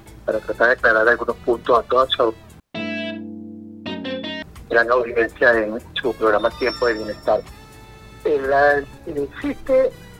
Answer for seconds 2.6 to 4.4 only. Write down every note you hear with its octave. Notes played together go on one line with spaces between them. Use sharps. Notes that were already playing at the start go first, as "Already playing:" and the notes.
G2 E3 A3 E4
F#2 F#3 A3 D#4
C4
D#4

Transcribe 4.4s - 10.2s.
gran audiencia en su programa Tiempo de Bienestar. Eh, la, existe,